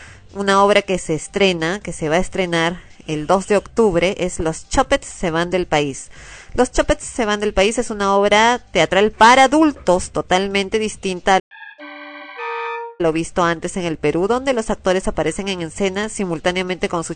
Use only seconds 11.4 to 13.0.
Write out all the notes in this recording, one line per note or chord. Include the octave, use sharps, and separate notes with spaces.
G#5 A5
D4 G5 B5 C#6
A#4 A5 D6 D#6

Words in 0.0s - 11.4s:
una obra que se estrena, que se va a estrenar el 2 de octubre, es Los Chopets se van del país. Los Chopets se van del país es una obra teatral para adultos totalmente distinta a